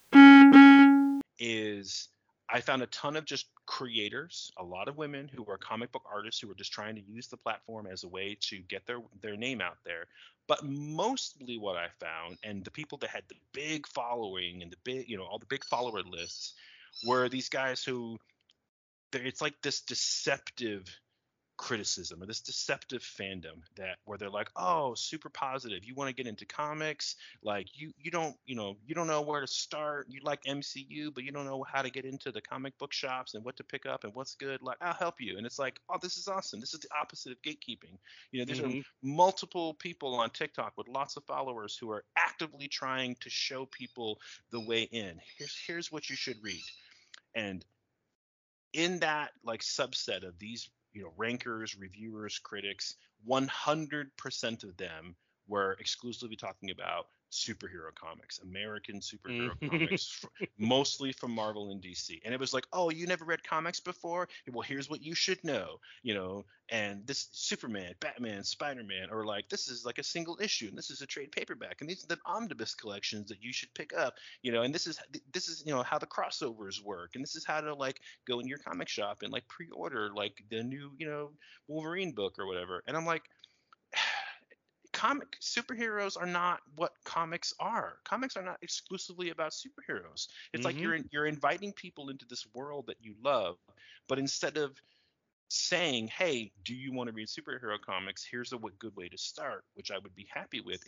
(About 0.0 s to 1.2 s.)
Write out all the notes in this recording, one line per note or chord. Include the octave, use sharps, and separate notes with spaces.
C#4
C#4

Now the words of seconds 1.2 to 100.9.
is I found a ton of just creators, a lot of women who are comic book artists who were just trying to use the platform as a way to get their their name out there. But mostly what I found and the people that had the big following and the big, you know, all the big follower lists were these guys who it's like this deceptive criticism or this deceptive fandom that where they're like oh super positive. You want to get into comics? Like you you don't you know you don't know where to start. You like mcu but you don't know how to get into the comic book shops and what to pick up and what's good. Like i'll help you. And it's like oh this is awesome. This is the opposite of gatekeeping. You know there's Mhm. multiple people on tiktok with lots of followers who are actively trying to show people the way in. Here's here's what you should read. And in that like subset of these you know rankers reviewers critics 100% of them were exclusively talking about superhero comics, American superhero mm-hmm. comics, mostly from Marvel and DC. And it was like, oh, you never read comics before? Well, here's what you should know, you know. And this Superman, Batman, Spider Man, or like this is like a single issue, and this is a trade paperback, and these are the omnibus collections that you should pick up, you know. And this is this is you know how the crossovers work, and this is how to like go in your comic shop and like pre-order like the new you know Wolverine book or whatever. And I'm like comic superheroes are not what comics are. Comics are not exclusively about superheroes. It's mm-hmm. like you're in, you're inviting people into this world that you love, but instead of saying, "Hey, do you want to read superhero comics? Here's a good way to start," which I would be happy with.